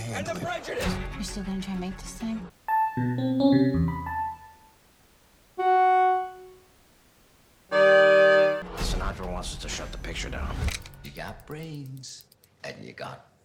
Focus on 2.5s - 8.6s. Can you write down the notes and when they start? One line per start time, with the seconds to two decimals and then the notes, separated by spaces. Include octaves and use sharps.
2.68 A5
2.97 B2
3.18 C4
3.40 C#4
3.52 C3
3.74 E2
3.88 B5
4.06 A5
5.59 F#4
7.72 D#3 G3 D5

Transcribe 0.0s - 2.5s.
and handle the it. prejudice. You still gonna try and make this thing?